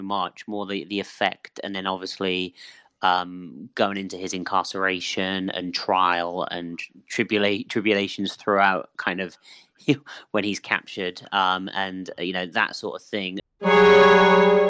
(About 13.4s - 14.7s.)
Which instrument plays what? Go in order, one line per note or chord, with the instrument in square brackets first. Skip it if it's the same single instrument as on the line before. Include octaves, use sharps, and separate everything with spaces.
[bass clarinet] F#3 [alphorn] G3 [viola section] G#4 C#5